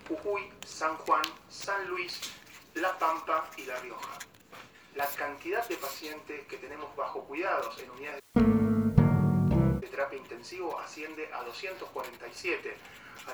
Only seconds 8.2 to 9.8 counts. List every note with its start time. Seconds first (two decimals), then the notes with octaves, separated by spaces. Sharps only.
8.36 G#1 D#2 A3 A#3
8.97 G#2 D3 F#3 A#3
9.51 C2 E3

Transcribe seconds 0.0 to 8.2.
Jujuy, San Juan, San Luis, La Pampa y La Rioja. La cantidad de pacientes que tenemos bajo cuidados en unidades